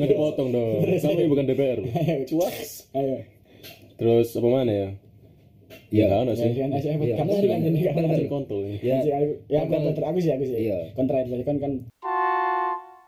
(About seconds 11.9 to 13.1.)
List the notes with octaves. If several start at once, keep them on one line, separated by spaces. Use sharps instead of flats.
F4 F#4 A5 C6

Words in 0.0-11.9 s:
dipotong dong. Kami bukan DPR. cuas ayo. Terus apa mana ya? Iya, kan ya sih. kan ayo Iya. kamu sih kan ini kan Masih kontol ya. ya Ya, ya aku, sih aku sih. Iya. Kontra tadi kan kan